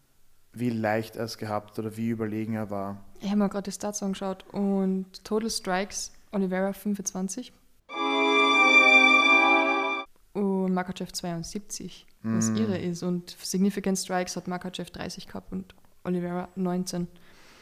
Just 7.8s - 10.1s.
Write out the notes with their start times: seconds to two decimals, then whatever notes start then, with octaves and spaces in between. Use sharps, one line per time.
7.94 C#4 E4 G#4 D6
8.57 C4 D#4 G4
9.21 C#4 E4 G4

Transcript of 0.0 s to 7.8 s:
wie leicht er es gehabt oder wie überlegen er war. Ich habe mir gerade die Stats angeschaut und Total Strikes, Oliveira 25